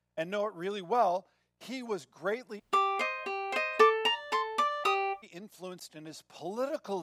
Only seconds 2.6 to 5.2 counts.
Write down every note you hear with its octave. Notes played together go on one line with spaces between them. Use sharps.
G4 D6
C5 D#5
G4
C5 D#5
A4 D6
D5 A#5
A4 C6
D5 D6
G4 D#6